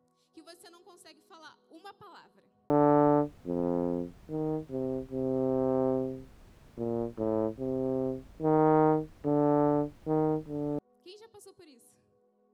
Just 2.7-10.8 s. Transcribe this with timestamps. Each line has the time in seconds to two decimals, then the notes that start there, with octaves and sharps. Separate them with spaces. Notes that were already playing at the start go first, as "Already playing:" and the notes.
Already playing: D3
3.46 F2
4.29 D#3
4.70 C3
5.11 C3
6.77 A#2
7.18 A2
7.59 C3
8.42 D#3
9.25 D3
10.07 D#3
10.49 D3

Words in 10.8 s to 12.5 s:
Quem já passou por isso?